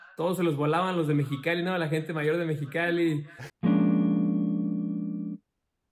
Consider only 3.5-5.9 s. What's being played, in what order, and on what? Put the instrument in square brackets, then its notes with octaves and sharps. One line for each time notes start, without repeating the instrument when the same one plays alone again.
[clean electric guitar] F3 G#3 A#3 C#4 D4